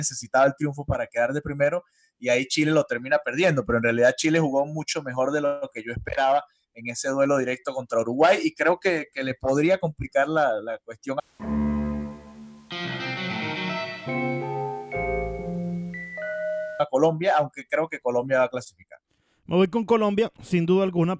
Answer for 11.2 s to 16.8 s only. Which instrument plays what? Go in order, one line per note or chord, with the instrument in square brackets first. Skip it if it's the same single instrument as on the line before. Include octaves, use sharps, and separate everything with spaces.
[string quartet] D2
[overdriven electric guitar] F3
C2
C4
F#3
A2
D#3
F#3
E5
[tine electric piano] C#3 B3 F4 C5 G5 C#7
G#4 G5 A5
A1 G4 G#4 C5 F5 C#7
F3
B6
D#5 F#6